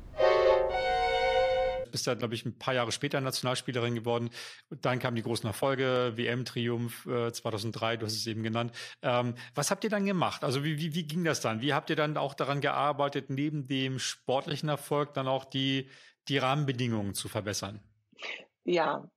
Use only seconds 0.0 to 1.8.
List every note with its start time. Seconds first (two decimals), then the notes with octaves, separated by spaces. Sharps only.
0.18 F#4 G4 A4 C5 C#5 D#5
0.69 A#4 C5 F#5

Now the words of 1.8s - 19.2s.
bist ja, glaube ich, ein paar Jahre später Nationalspielerin geworden. Und dann kamen die großen Erfolge, WM-Triumph äh, 2003, du hast es eben genannt. Ähm, was habt ihr dann gemacht? Also wie, wie, wie ging das dann? Wie habt ihr dann auch daran gearbeitet, neben dem sportlichen Erfolg dann auch die, die Rahmenbedingungen zu verbessern? Ja,